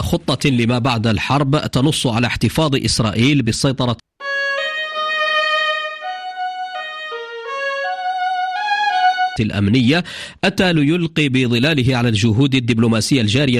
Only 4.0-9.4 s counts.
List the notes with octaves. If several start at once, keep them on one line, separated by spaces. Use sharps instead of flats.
C#5
D#5
D#5
F#5
F#5
D#5
A#4
C#5
F#5
G#5
F#5